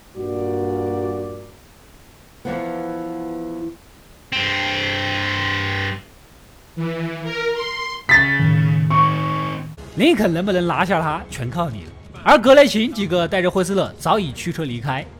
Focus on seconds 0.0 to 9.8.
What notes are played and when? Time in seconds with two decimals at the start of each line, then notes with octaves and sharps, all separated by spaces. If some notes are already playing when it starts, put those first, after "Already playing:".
0.16 G2 A#2 F#4 D5
2.45 E2 E3 F3 B3
4.33 G2 C4
6.76 E3
7.23 A#4
7.54 C6
8.09 C#3 A6 B6
8.39 A2 D#3
8.90 C4 D#4 C#6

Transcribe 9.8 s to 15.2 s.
林肯能不能拿下他，全靠你了。而格雷琴几个带着惠斯勒早已驱车离开。